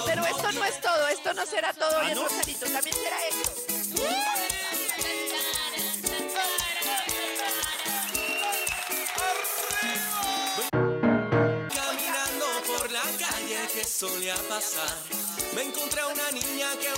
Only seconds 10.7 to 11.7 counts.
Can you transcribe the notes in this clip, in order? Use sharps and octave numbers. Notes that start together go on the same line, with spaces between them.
B1 B2 D#3
A#1 A#2 G#3
A#1 A#2 D#3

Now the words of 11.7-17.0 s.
caminando por la calle que solía pasar. Me encontré a una niña que